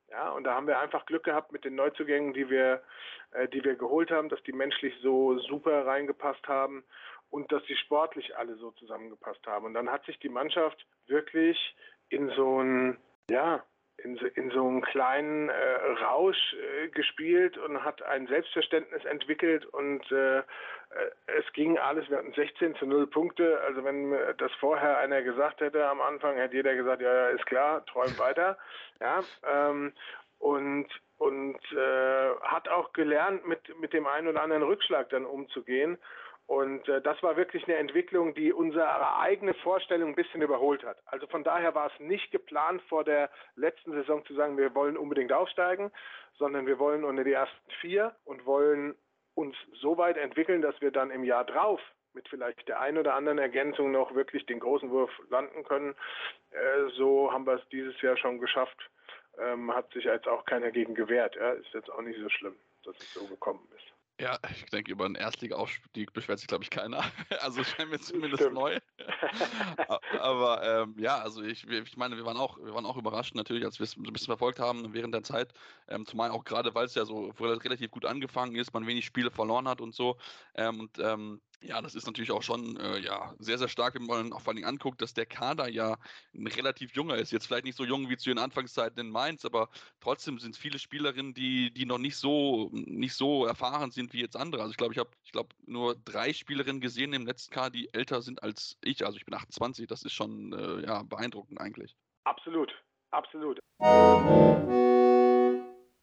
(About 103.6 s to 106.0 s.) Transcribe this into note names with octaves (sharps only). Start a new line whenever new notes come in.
F2 E3 G#3 D#5 F#5 A#5
D2 G2 D#3 F3 D4
B3 F#4